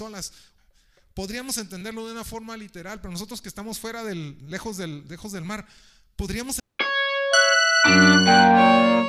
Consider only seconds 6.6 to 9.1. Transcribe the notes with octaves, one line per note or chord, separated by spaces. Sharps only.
C#5
E5 F#6
F#2 D4
A#2 G5
C#5